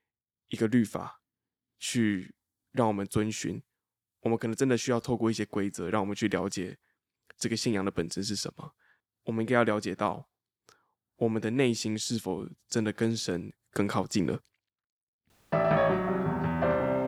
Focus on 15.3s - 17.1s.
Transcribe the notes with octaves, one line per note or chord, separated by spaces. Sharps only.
A1 D5 E5
D5 E5
A1
C#5 D#5
F#3
C2
E2
E2
C2 C5 D5
C3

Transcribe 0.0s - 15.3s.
一个律法去让我们遵循。我们可能真的需要透过一些规则，让我们去了解这个信仰的本质是什么。我们应该要了解到，我们的内心是否真的跟神更靠近了。